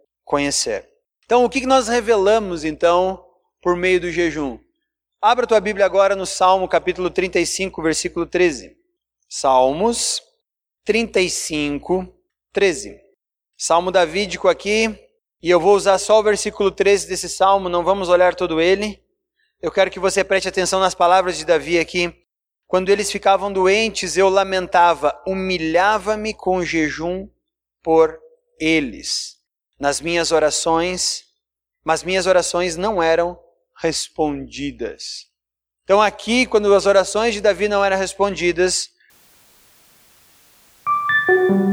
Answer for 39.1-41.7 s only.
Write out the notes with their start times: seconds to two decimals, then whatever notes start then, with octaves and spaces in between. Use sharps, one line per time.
40.87 D6
41.09 A6
41.29 F#4
41.49 G3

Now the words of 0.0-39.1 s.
conhecer. Então, o que nós revelamos então por meio do jejum? Abra tua Bíblia agora no Salmo capítulo 35, versículo 13. Salmos 35, 13. Salmo davídico aqui, e eu vou usar só o versículo 13 desse salmo, não vamos olhar todo ele. Eu quero que você preste atenção nas palavras de Davi aqui. Quando eles ficavam doentes, eu lamentava, humilhava-me com jejum por eles. Nas minhas orações, mas minhas orações não eram respondidas. Então, aqui, quando as orações de Davi não eram respondidas,